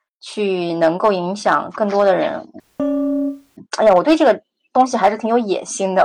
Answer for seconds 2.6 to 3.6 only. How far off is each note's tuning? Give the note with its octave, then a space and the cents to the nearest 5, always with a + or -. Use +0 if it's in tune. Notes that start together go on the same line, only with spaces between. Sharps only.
C#4 +0 D5 +0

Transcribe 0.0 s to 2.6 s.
去能够影响更多的人。